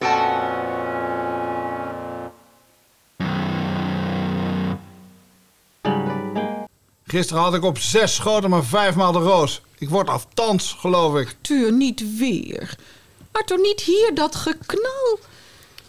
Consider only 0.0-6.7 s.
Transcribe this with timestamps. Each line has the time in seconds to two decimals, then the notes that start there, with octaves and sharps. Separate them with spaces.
0.01 F2 A#2 B3 C#4 F#4 A4 G5 A5
3.20 F#2 D#3
5.85 G#2 C#3 F#3 G3
6.06 B4 D5
6.35 G#3 A#3 G5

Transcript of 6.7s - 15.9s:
Gisteren had ik op zes schoten maar vijfmaal de roos. Ik word aftans, geloof ik. Arthur, niet weer. Arthur, niet hier, dat geknal.